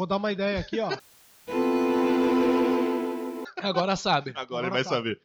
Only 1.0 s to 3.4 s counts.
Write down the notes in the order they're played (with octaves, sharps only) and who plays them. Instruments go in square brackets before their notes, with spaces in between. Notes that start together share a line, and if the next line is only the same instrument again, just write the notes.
[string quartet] B3 C4 E4 F4 A4 B4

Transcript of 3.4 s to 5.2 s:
Agora sabe. Agora, Agora ele vai sabe. saber.